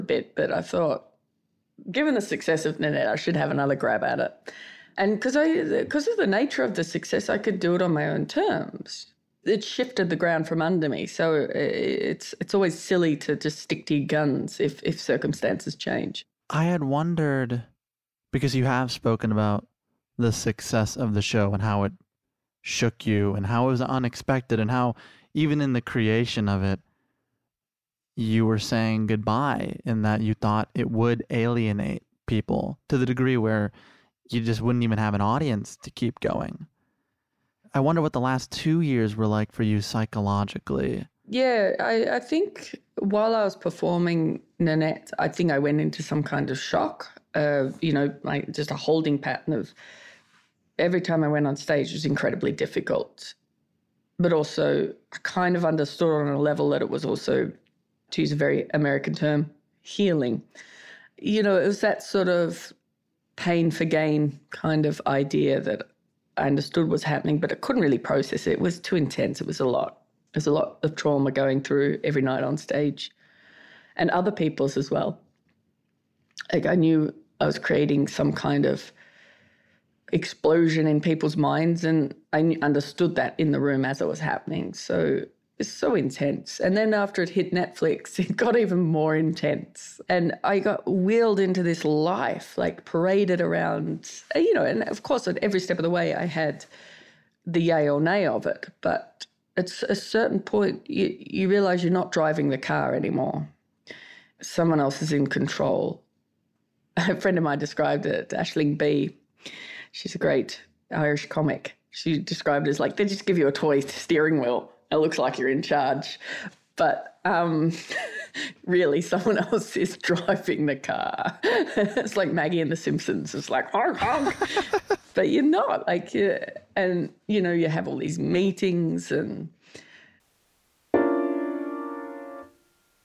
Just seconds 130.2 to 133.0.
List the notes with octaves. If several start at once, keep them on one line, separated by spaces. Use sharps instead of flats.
C#4 D4 E4 F4 A#4 D5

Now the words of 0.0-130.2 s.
bit, but I thought, given the success of Nanette, I should have another grab at it. And because I, because of the nature of the success, I could do it on my own terms. It shifted the ground from under me. So uh, it's it's always silly to just stick to your guns if if circumstances change. I had wondered because you have spoken about the success of the show and how it shook you and how it was unexpected and how even in the creation of it you were saying goodbye in that you thought it would alienate people to the degree where you just wouldn't even have an audience to keep going. I wonder what the last two years were like for you psychologically. Yeah, I, I think while I was performing Nanette, I think I went into some kind of shock. Uh, you know, like just a holding pattern of every time I went on stage was incredibly difficult. But also, I kind of understood on a level that it was also, to use a very American term, healing. You know, it was that sort of pain for gain kind of idea that I understood was happening, but I couldn't really process it. It was too intense. It was a lot. There's a lot of trauma going through every night on stage and other people's as well. Like I knew I was creating some kind of explosion in people's minds, and I understood that in the room as it was happening. So it's so intense. And then after it hit Netflix, it got even more intense. And I got wheeled into this life, like paraded around, uh, you know, and of course, at every step of the way, I had the yay or nay of it. But at a certain point, you, you realize you're not driving the car anymore. Someone else is in control. A friend of mine described it, Aisling Bea. She's a great Irish comic. She described it as like they just give you a toy steering wheel it looks like you're in charge. But um, really, someone else is driving the car. it's like Maggie and The Simpsons. It's like honk honk, but you're not. Like, and you know, you have all these meetings and.